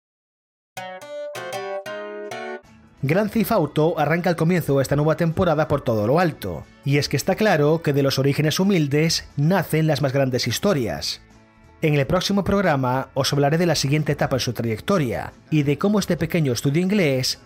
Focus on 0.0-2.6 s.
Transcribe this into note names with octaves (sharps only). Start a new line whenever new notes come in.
F#3
D4
F3 A3 F#4 C5
G3 F#4
G#3 D#4 F4
A3 A#3 D4 F#4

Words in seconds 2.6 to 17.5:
Grand Theft Auto arranca el comienzo de esta nueva temporada por todo lo alto, y es que está claro que de los orígenes humildes nacen las más grandes historias. En el próximo programa os hablaré de la siguiente etapa en su trayectoria y de cómo este pequeño estudio inglés